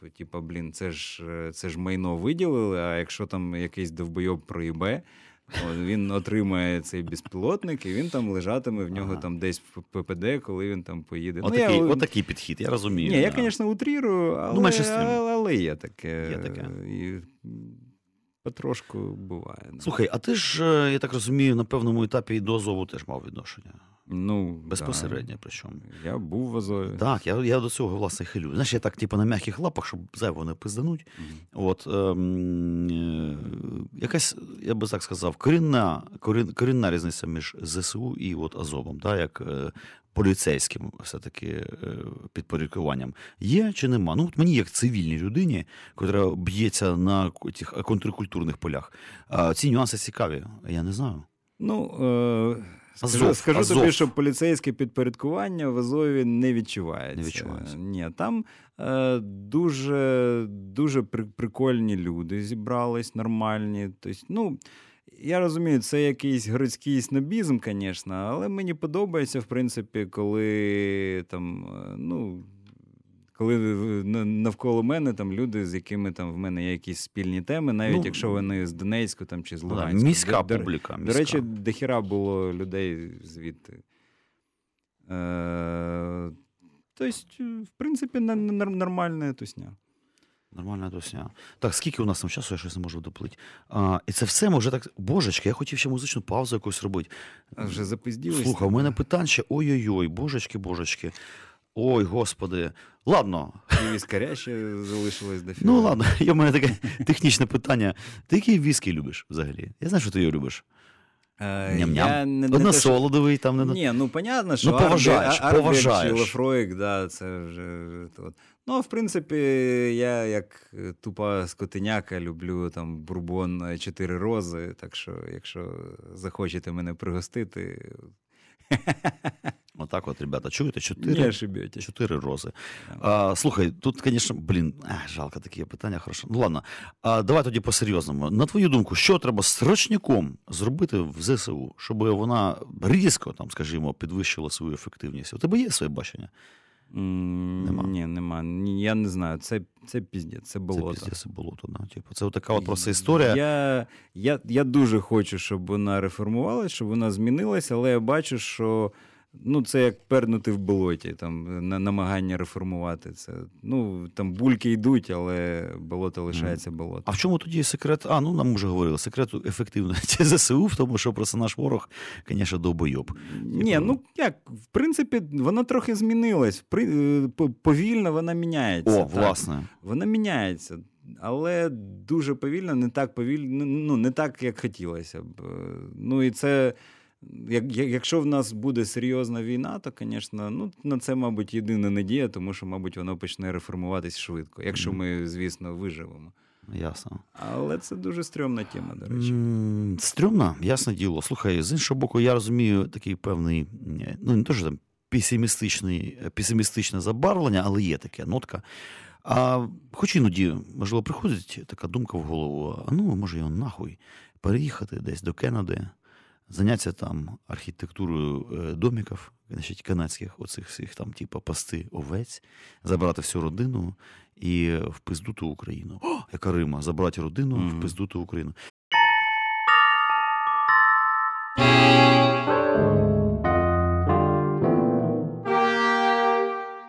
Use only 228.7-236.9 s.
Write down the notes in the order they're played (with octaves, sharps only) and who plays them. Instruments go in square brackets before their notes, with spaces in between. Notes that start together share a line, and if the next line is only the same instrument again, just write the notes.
[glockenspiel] A5 A#5 A6 A#6 C#7 F#7
D6 D#6 F6 A6 A#6 F7
A5
D6
C6 E6 A6 A#6
[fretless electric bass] B2 [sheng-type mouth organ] C#4 [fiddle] E4 G#4 [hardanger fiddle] G4
[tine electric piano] D4 G4 A4 C5 C#5
G#1 D2 G#3 A3
F2 F4 D#5 F#5
D3 G3 F4 G4
A#2 E3 A3 B3 C4
D#3
[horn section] A#3 G4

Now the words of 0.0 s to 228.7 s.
типу, блін, це ж, е, це ж майно виділили, а якщо там якийсь довбойоб проїбе, Він отримає цей безпілотник, і він там лежатиме в нього Ага. там десь в ППД, коли він там поїде. Отакий, я, отакий підхід, я розумію. Ні, я, звісно, утрірую, але, Ну, але, але є таке. Є таке. І потрошку буває. Слухай, а ти ж, е, я так розумію, на певному етапі і до Азову теж мав відношення. Ну, Безпосередньо, причому. Да. Я був в Азові. Так, я, я до цього власне хилю. Знаєш, я так, типу, на м'яких лапах, щоб зайво не пиздануть. От, ем, е, якась, я би так сказав, корінна, корін, корінна різниця між ЗСУ і от Азовом, да, як е, поліцейським все-таки е, підпорядкуванням. Є чи нема? Ну, от мені, як цивільній людині, яка б'ється на тих контркультурних полях, ці нюанси цікаві. Я не знаю. Ну, е, Азов, скажу Азов. тобі, що поліцейське підпорядкування в Азові не відчувається. Не відчувається. Ні, там е, дуже, дуже прикольні люди зібрались, нормальні. Тобто, ну, я розумію, це якийсь городський снобізм, звісно, але мені подобається, в принципі, коли там, е, ну. Коли навколо мене там люди, з якими там в мене є якісь спільні теми, навіть Ну, якщо вони з Донецьку там, чи з Ну, да, міська До- до- публіка. до міська. речі, дохіра було людей звідти. Е, тобто, в принципі, на- на- нормальна тусня. Нормальна досня. Так, скільки у нас там часу, я щось не можу доплити. А, і це все може так. Божечки, я хотів ще музичну паузу якусь робити. А вже запизділись. Слухай, у мене питань ще ой-ой-ой, божечки, божечки. Ой, господи. Ладно. І віскаря ще залишилось до Ну ладно, є в мене таке технічне питання. Ти який віскі любиш взагалі? Я знаю, що ти його любиш. Е, Ням-ням. я не- не Одна те, що- солодовий там не Ні, ну понятно, що Ну, поважаєш, Арбі- поважаєш. Лафроїк, да, це вже. От. Ну, в принципі, я як тупа скотиняка люблю там бурбон е, чотири рози. Так що, якщо захочете мене пригостити, Отак от, ребята, чуєте? Чотири, не ошибетесь. чотири рози. А, слухай, тут, звісно, блін, а, жалко такі питання, хорошо. Ну ладно. А, давай тоді по-серйозному. На твою думку, що треба срочняком зробити в ЗСУ, щоб вона різко, там, скажімо, підвищила свою ефективність? У тебе є своє бачення? Нема. Ні, нема. Я не знаю. Це, це піздець, це Це болото. піздець, це болото. Да? Типу, це така от просто історія. Я, я, я дуже хочу, щоб вона реформувалась, щоб вона змінилася, але я бачу, що ну, це як пернути в болоті, там, на, намагання реформувати це. Ну, там бульки йдуть, але болото лишається болото. А в чому тоді секрет? А, ну нам вже говорили, секрет ефективності ЗСУ в тому, що просто наш ворог, звісно, довбойоб. Ні, ну як, в принципі, вона трохи змінилась. При, е, повільно вона міняється. О, так. власне. Вона міняється, але дуже повільно, не так повільно, ну не так, як хотілося б. Е, Ну і це. Як, як- якщо в нас буде серйозна війна, то, звісно, ну, на це, мабуть, єдина надія, тому що, мабуть, воно почне реформуватись швидко, якщо ми, звісно, виживемо. Ясно. Але це дуже стрьомна тема, до речі. М, Стрьомно, ясне діло. Слухай, з іншого боку, я розумію такий певний, ну не то, що там песимістичний, песимістичне забарвлення, але є таке нотка. А хоч іноді, можливо, приходить така думка в голову: а ну, може, його нахуй переїхати десь до Кеннеди, зайнятися там архітектурою е, домиків, значить, канадських, оцих всіх там, типу, пасти овець, забрати всю родину і в пиздуту Україну. О, яка Рима, забрати родину в пиздуту Україну.